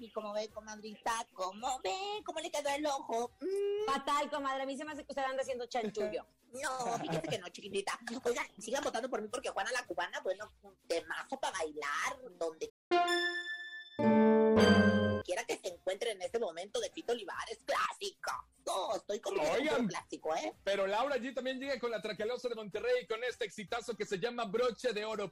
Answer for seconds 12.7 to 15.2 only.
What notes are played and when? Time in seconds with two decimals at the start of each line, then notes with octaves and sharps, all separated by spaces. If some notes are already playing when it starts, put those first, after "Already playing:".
12.91 F4
13.07 A6
13.99 A3 D4
14.56 G2 G#3 C5 G6